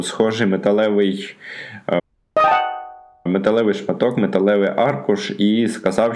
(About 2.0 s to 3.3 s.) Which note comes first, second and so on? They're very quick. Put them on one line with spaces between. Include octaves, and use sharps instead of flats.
D#5 D#6 G5 A5 F#5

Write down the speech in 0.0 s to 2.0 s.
схожий металевий е,